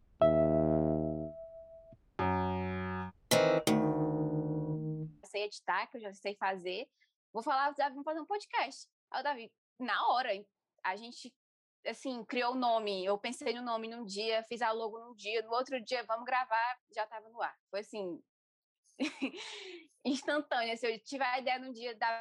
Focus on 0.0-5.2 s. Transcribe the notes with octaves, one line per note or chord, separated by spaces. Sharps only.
D#2 E5
F#2
D#3 E3 C4
D2 D#3